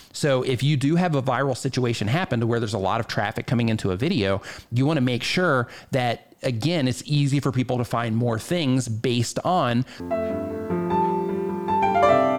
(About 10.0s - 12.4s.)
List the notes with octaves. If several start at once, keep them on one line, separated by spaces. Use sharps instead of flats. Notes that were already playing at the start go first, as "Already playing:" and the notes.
Already playing: F2
A3 E5
G2
A3
F3
G3 A5
G3
G3
G3
G3 A5
G5
G3
F5
D5
C3 E5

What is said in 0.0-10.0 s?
So if you do have a viral situation happen to where there's a lot of traffic coming into into a video, you want to make sure that again, it's easy for people to find more things based on